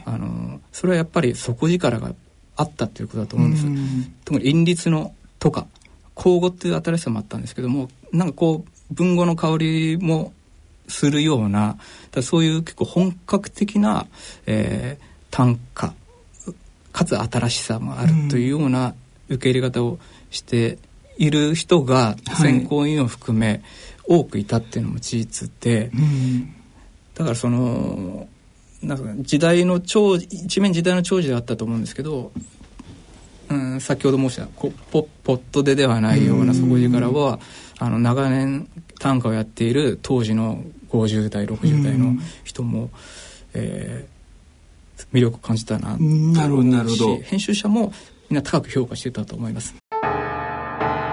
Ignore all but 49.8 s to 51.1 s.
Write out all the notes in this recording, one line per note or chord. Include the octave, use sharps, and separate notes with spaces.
A4
E1 D#2 D3 G#4
E1 D#2 D3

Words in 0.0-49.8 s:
あのそれはやっぱり底力があったっていうことだと思うんです。うん。特に韻律のとか口語っていう新しさもあったんですけどもなんかこう文語の香りもするようなだそういう結構本格的な、えー短歌かつ新しさもあるというような受け入れ方をしている人がはい。選考委員を含め多くいたっていうのも事実で、うん。だからそのなんか時代の長一面時代の長寿であったと思うんですけどうん、先ほど申したこポポットでではないような底力はあの長年 短歌をやっている当時の50代60代の人も、えー、魅力を感じたな。なるほど。なるほど編集者もみんな高く評価してたと思います。